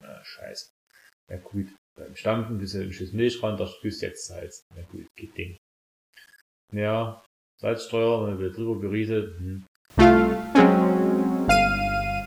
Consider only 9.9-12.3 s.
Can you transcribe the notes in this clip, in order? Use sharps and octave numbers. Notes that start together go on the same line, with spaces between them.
C2 A3 F4 F5
F#3 G#3 C4 C#4
G1 F5 D#7